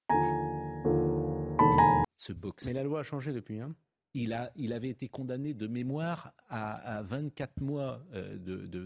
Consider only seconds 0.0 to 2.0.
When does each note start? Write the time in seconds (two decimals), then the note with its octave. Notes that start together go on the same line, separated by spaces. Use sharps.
0.09 D#2 D3 F3 G#5 A#5
0.84 D#2 D3 F3
1.59 E1 D#2 D3 A5 B5
1.78 G#5 A#5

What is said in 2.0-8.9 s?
Ce. Mais la loi a changé depuis. Hein. Il, a, il avait été condamné de mémoire à, à 24 mois euh, de, de-